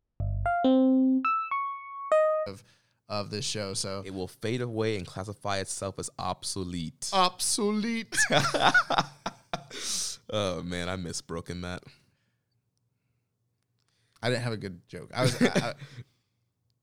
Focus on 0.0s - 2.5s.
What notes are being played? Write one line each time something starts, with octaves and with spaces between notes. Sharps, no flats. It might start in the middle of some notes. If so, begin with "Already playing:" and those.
G1
F5
C4
E6
C#6
D#5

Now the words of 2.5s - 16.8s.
of of this show. So It will fade away and classify itself as obsolete. obsolete. Oh man, I miss Broken Matt. I didn't have a good joke. I was. I, I,